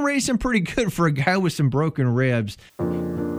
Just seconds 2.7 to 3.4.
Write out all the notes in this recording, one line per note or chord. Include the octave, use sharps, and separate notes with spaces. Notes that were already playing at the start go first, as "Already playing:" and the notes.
F2 C#3 F3 A#3 D4
C#3 F3 A#3 D4